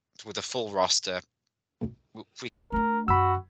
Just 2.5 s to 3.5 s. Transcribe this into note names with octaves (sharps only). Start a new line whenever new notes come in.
A3 D4 A#4
F#2 D#3 F#4 B5 E6